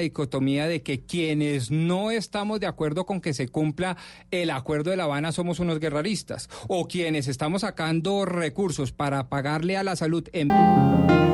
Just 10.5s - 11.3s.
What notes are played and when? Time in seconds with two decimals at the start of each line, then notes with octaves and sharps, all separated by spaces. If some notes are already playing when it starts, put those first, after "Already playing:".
Already playing: F2 G#3 G4
10.59 F3
10.76 C#3
10.92 F2
11.08 D#3 F4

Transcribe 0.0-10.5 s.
dicotomía de que quienes no estamos de acuerdo con que se cumpla el acuerdo de La Habana somos unos guerreristas, o quienes estamos sacando recursos para pagarle a la salud en